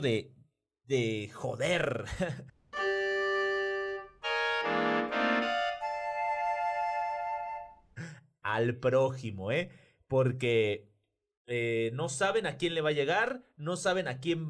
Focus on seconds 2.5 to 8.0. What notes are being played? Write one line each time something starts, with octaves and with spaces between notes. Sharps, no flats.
G4 D5
A#4 C#5 D#5 G#5 F6
E3 G#3 A#3 D4
A3 A#3 C4 D4 D#4 F4
D5 F5 F#5 D#6
D5 F5 A5